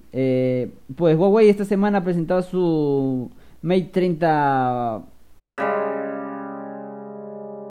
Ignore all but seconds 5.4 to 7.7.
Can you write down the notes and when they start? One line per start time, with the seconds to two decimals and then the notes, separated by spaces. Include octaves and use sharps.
5.58 C#3 G3 G#3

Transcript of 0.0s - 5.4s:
Eh, pues Huawei esta semana ha presentado su Mate 30